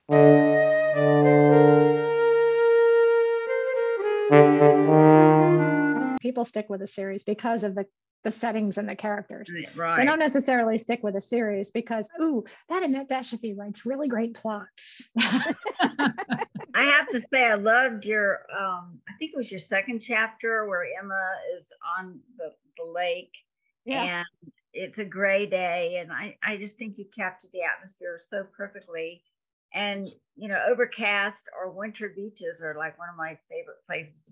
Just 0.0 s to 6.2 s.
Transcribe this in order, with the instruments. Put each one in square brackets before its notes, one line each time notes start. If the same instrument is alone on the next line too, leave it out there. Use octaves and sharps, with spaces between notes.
[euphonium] D3 [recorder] D#5
[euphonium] D3 [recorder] D5
[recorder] C5
A#4
C5
C5
A#4
G4
G#4
[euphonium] D3 [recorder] G4
[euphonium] D3
[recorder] G#4
G4
[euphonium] D#3
[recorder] F4
D#4
F4
D4
A#3
C4